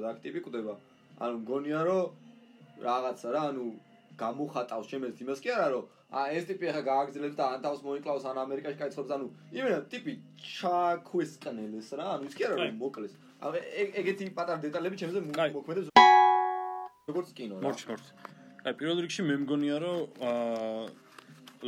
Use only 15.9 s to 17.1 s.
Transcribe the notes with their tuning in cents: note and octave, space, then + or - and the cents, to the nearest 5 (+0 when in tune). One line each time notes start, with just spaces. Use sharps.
F#4 +0 G#5 +0 B5 +0